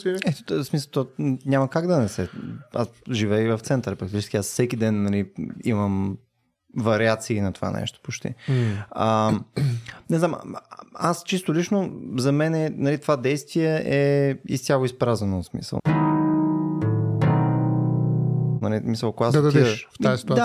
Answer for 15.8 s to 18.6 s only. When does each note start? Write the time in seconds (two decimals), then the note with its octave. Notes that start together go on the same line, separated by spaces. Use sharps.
15.85 D#3 F#3 G#3 B3 D#4 E4
16.81 A2
17.21 B2 D#3 F#3 A3 C4